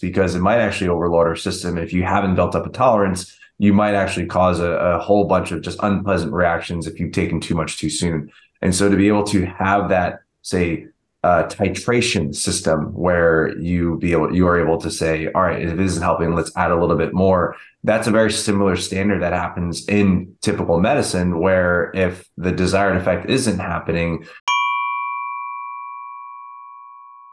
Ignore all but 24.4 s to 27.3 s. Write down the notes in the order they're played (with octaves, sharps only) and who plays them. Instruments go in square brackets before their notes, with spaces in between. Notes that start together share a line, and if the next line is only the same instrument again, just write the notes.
[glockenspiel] B5 C#6 D7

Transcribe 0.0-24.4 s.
because it might actually overload our system. If you haven't built up a tolerance, you might actually cause a, a whole bunch of just unpleasant reactions if you've taken too much too soon. And so to be able to have that, say, uh, titration system where you be able you are able to say, all right, if it isn't helping, let's add a little bit more. That's a very similar standard that happens in typical medicine, where if the desired effect isn't happening,